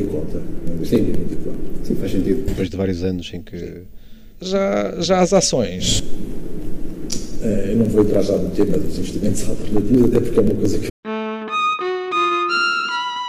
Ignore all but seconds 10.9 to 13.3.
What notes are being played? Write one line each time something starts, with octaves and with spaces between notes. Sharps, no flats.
A3
D#6
F#4
F4 D#6
E6 F6
B5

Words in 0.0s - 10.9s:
em conta em 2024. Sim, faz sentido. Depois de vários anos em que. Já, já as ações. Eh, eu não vou entrar já no tema dos investimentos alternativos, até porque é uma coisa que